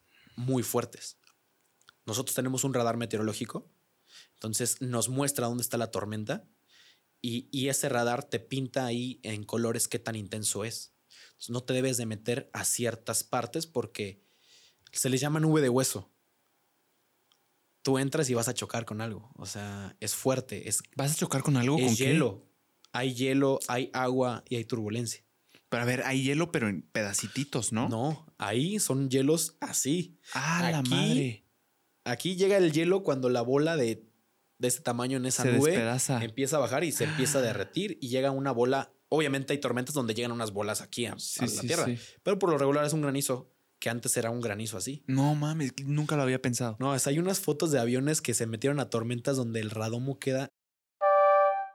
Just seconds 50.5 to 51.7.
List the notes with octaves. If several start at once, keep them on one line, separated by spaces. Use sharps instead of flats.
D5 G5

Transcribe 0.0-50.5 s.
muy fuertes. Nosotros tenemos un radar meteorológico, entonces nos muestra dónde está la tormenta y, y ese radar te pinta ahí en colores qué tan intenso es. No te debes de meter a ciertas partes porque se les llama nube de hueso. Tú entras y vas a chocar con algo. O sea, es fuerte, es, ¿Vas a chocar con algo? es ¿Con qué? hielo. Hay hielo, hay agua y hay turbulencia. Pero a ver, hay hielo, pero en pedacititos, ¿no? No, ahí son hielos así. Ah, la Aquí- madre. Aquí llega el hielo cuando la bola de, de este tamaño en esa Se nube despedaza. empieza a bajar y se empieza a derretir y llega una bola. Obviamente hay tormentas donde llegan unas bolas aquí a, Sí, a la sí, tierra, sí. pero por lo regular es un granizo que antes era un granizo así. No mames, nunca lo había pensado. No, hay unas fotos de aviones que se metieron a tormentas donde el radomo queda.